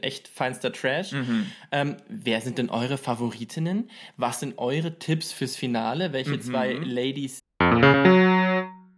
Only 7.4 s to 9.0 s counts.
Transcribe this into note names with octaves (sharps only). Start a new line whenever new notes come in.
F2
A#2
C#3
C#3
F#3